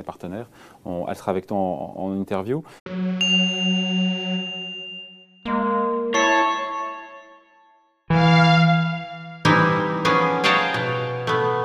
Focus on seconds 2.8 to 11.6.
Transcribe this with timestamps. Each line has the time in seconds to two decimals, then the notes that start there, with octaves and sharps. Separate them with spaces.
2.86 F#3
3.21 F7
5.45 G#3 A#3
6.14 E4 C#5 A5 C#6 C7
8.10 E3 F5
9.45 E3 G3 C4 D#4 E4
10.05 F3 B3 C#4 G#4
10.44 G#4 C#5 F5 G5 A5 A#5
10.74 B2
11.27 A3 B3